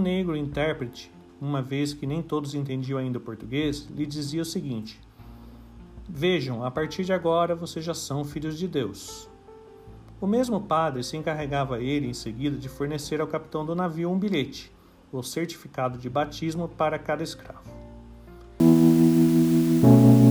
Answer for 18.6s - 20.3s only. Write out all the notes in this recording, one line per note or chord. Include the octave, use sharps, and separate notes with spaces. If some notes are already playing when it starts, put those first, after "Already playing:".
Already playing: E3 B3 E4
B2 A3 C#4